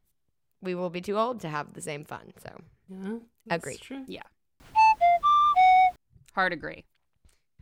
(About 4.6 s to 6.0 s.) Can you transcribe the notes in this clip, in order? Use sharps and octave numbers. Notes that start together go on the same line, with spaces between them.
A5
F5
D6
F#5